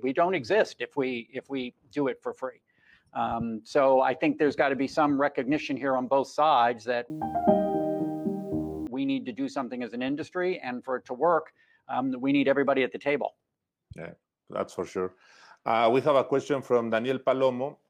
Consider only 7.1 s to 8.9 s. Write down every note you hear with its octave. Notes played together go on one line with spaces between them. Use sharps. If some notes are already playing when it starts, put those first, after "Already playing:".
Already playing: D#3
D#2 G5
F5
G3 D#5 G5
D#3
D#3
G3
D#2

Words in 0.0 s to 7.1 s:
We don't exist if we if we do it for free. Um, so I think there's got to be some recognition here on both sides that